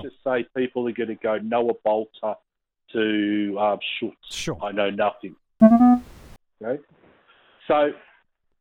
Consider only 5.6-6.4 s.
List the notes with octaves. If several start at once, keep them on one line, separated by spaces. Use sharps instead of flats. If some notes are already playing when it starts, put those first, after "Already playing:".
A3
A#3
B3